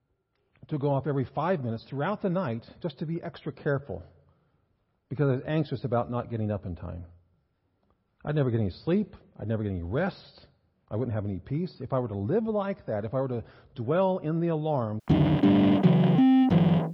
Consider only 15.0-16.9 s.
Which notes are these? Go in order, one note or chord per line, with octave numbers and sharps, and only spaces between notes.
C#2 F#2 D3 D#3
G1 A2 G3 D4
C#3 E3 F#3
C4
G1 E3 F#3